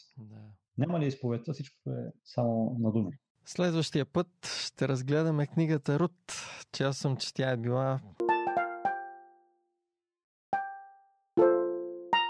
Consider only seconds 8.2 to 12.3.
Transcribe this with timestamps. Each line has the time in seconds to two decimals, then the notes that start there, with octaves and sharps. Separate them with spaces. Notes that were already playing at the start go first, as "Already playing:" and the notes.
Already playing: F4 A#4
8.29 A5
8.47 G5
8.57 F5
8.85 G5
10.53 G5
11.37 F4 A4 C5
12.13 A#5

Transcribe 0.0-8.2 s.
Да. Няма ли изповедта, всичко е само на думи. Следващия път ще разгледаме книгата Рут, че аз съм, че тя е била